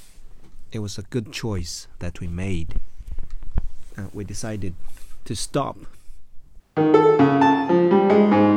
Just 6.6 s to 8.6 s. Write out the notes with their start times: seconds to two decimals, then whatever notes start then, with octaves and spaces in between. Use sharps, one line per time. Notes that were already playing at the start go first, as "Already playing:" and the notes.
6.77 D#3
6.94 A4
7.19 C#3
7.41 A5
7.69 F3
7.91 G3
8.10 G#3
8.32 G#2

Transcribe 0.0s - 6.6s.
It was a good choice that we made. Uh, we decided to stop